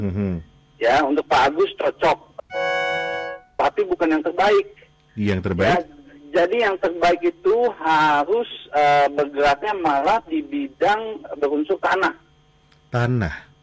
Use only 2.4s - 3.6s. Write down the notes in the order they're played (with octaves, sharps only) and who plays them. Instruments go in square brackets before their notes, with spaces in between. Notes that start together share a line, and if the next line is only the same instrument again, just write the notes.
[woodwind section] E3 C#5 [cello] F#5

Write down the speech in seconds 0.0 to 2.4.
Mhm. Ya, untuk Pak Agus cocok,